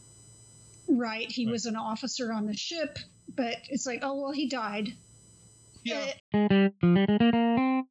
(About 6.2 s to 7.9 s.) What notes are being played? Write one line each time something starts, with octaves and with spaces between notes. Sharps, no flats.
G#3
G3
F3
G3
G#3
A#3
A#3
C4